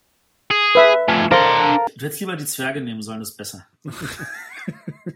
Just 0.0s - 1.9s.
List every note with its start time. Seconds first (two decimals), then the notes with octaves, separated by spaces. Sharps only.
0.51 G#4
0.75 B4 E5
1.08 F3 A3 G#5
1.31 D4 A4 A#4 C5 F5 C6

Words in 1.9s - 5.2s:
hätte lieber die Zwerge nehmen sollen, das ist besser.